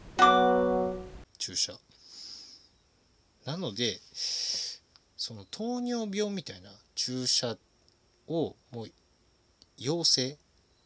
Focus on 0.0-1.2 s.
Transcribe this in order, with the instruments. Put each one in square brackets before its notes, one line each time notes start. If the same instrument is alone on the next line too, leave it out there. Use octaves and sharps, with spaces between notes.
[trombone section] F#3 B3 [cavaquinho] F#4 D6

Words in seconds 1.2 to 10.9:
注射。なのでその糖尿病みたいな注射をもう陽性